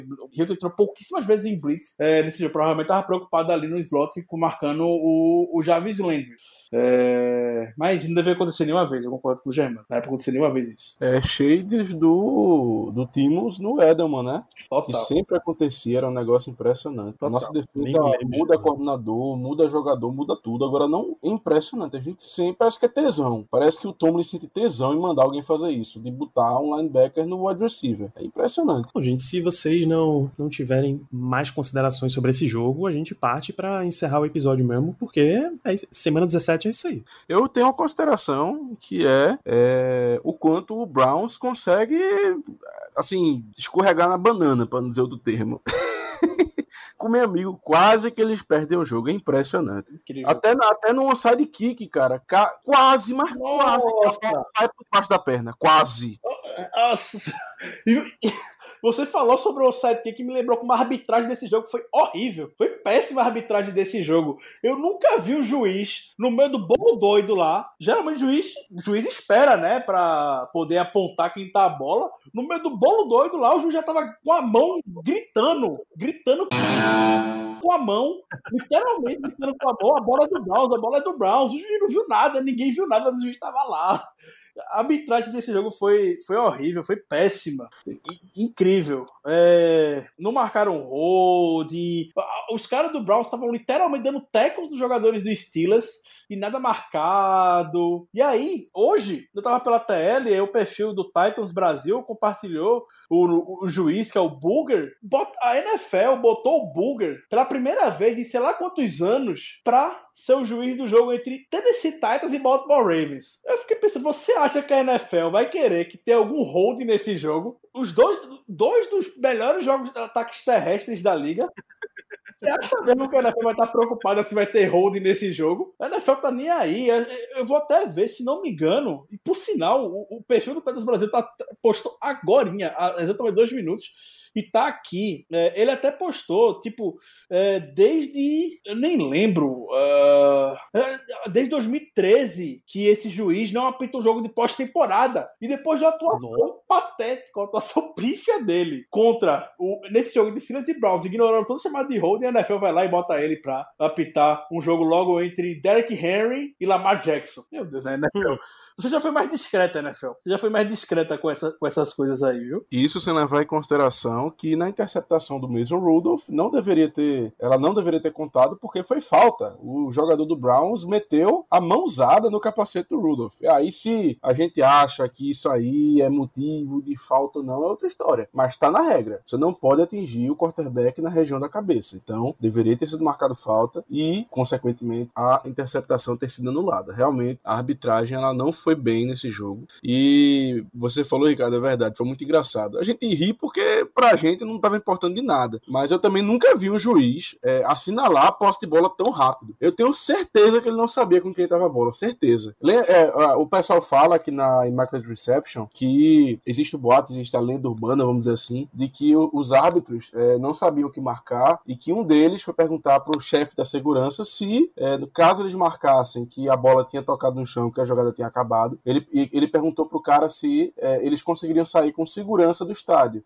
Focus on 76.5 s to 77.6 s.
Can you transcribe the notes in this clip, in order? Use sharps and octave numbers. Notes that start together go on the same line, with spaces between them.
B2
G2
G#2
C3
A2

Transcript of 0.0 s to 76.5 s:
O Hilton entrou pouquíssimas vezes em Blitz é, nesse jogo. Provavelmente estava preocupado ali no slot com- marcando o, o Jarvis Landry. É, mas não deve acontecer nenhuma vez, eu concordo com o Germano. Não era pra acontecer nenhuma vez isso. É shades do, do Timos no Edelman, né? Que Total. sempre acontecia, era um negócio impressionante. Total. A nossa defesa Nem muda coordenador, muda jogador, muda tudo. Agora não é impressionante. A gente sempre parece que é tesão. Parece que o Tomlin sente tesão em mandar alguém fazer isso, de botar um linebacker no wide receiver. É impressionante. Bom, gente, se vocês não, não tiverem mais considerações sobre esse jogo, a gente parte para encerrar o episódio mesmo, porque é, semana 17 é isso aí. Eu tenho uma consideração que é, é, o quanto o Browns consegue, assim, escorregar na banana, para não dizer outro termo. Com meu amigo, quase que eles perdem o jogo. É impressionante. Incrível. Até, na- até no onside kick, cara. Ca- quase, mas quase. Nossa. bola sai por debaixo da perna. Quase. Nossa. Você falou sobre o sidekick que me lembrou como a arbitragem desse jogo foi horrível. Foi péssima a arbitragem desse jogo. Eu nunca vi um juiz no meio do bolo doido lá. Geralmente o juiz, o juiz espera, né, pra poder apontar quem tá a bola. No meio do bolo doido lá, o juiz já tava com a mão gritando, gritando